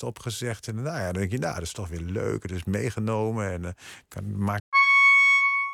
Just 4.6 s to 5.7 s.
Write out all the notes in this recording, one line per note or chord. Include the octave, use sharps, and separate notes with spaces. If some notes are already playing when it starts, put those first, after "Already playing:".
C#6